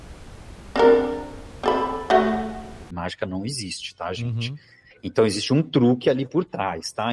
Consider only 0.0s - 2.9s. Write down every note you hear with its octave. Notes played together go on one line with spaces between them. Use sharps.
C4 D4 A#4
C4 A4 B5
A3 F#4